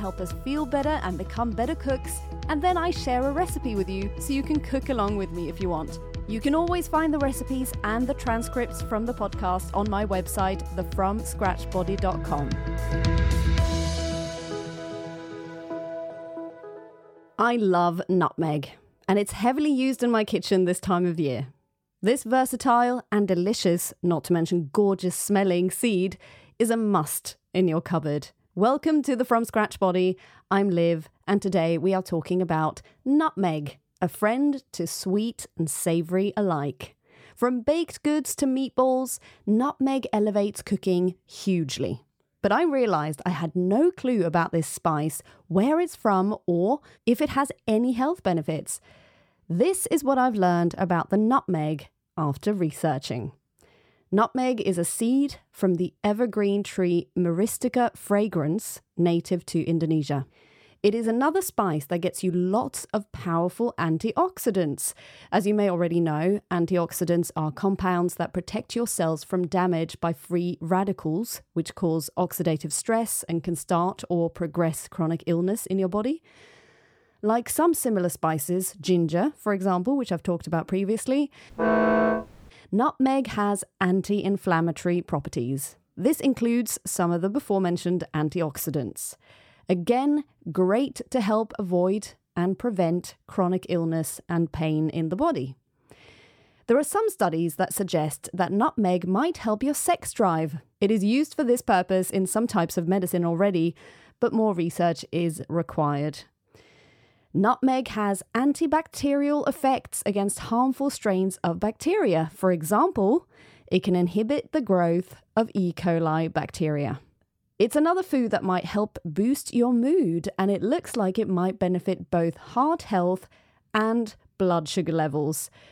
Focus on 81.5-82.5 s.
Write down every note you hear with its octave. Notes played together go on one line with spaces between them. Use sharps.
G#2 D#3 E3 A3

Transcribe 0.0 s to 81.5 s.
help us feel better and become better cooks, and then I share a recipe with you so you can cook along with me if you want. You can always find the recipes and the transcripts from the podcast on my website, thefromscratchbody.com. I love nutmeg, and it's heavily used in my kitchen this time of year. This versatile and delicious, not to mention gorgeous smelling seed is a must in your cupboard. Welcome to the From Scratch Body. I'm Liv, and today we are talking about nutmeg, a friend to sweet and savoury alike. From baked goods to meatballs, nutmeg elevates cooking hugely. But I realised I had no clue about this spice, where it's from, or if it has any health benefits. This is what I've learned about the nutmeg after researching. Nutmeg is a seed from the evergreen tree Myristica fragrans, native to Indonesia. It is another spice that gets you lots of powerful antioxidants. As you may already know, antioxidants are compounds that protect your cells from damage by free radicals, which cause oxidative stress and can start or progress chronic illness in your body. Like some similar spices, ginger, for example, which I've talked about previously,